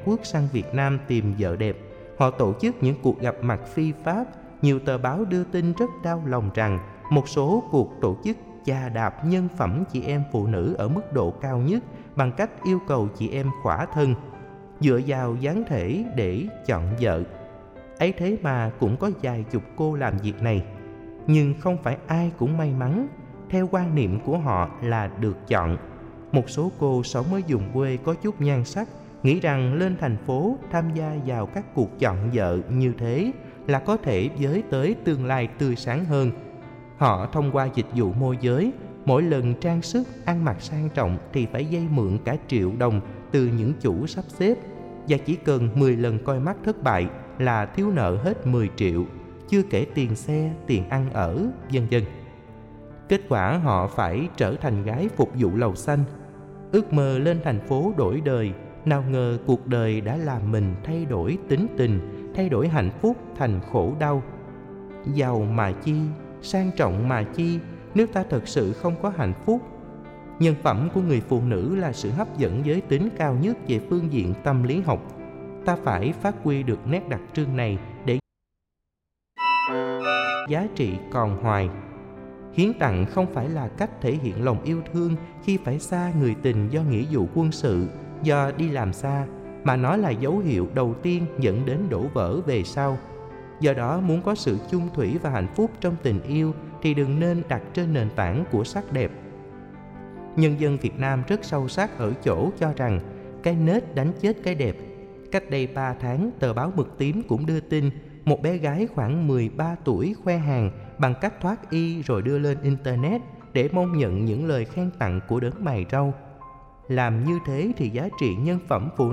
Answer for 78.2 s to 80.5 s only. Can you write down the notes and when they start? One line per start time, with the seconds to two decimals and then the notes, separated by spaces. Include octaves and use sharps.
79.39 B5 E6
79.70 C3 B4
80.01 D5 F#5 D#6 E6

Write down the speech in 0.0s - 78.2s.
quốc sang việt nam tìm vợ đẹp. Họ tổ chức những cuộc gặp mặt phi pháp. Nhiều tờ báo đưa tin rất đau lòng rằng một số cuộc tổ chức chà đạp nhân phẩm chị em phụ nữ ở mức độ cao nhất bằng cách yêu cầu chị em khỏa thân, dựa vào dáng thể để chọn vợ. Ấy thế mà cũng có vài chục cô làm việc này. Nhưng không phải ai cũng may mắn, theo quan niệm của họ là được chọn. Một số cô sống ở vùng quê có chút nhan sắc, nghĩ rằng lên thành phố tham gia vào các cuộc chọn vợ như thế là có thể giới tới tương lai tươi sáng hơn họ thông qua dịch vụ môi giới mỗi lần trang sức ăn mặc sang trọng thì phải dây mượn cả triệu đồng từ những chủ sắp xếp và chỉ cần 10 lần coi mắt thất bại là thiếu nợ hết 10 triệu, chưa kể tiền xe, tiền ăn ở, vân vân. Kết quả họ phải trở thành gái phục vụ lầu xanh. Ước mơ lên thành phố đổi đời, nào ngờ cuộc đời đã làm mình thay đổi tính tình, thay đổi hạnh phúc thành khổ đau. Giàu mà chi, sang trọng mà chi, nếu ta thật sự không có hạnh phúc. Nhân phẩm của người phụ nữ là sự hấp dẫn giới tính cao nhất về phương diện tâm lý học. Ta phải phát huy được nét đặc trưng này để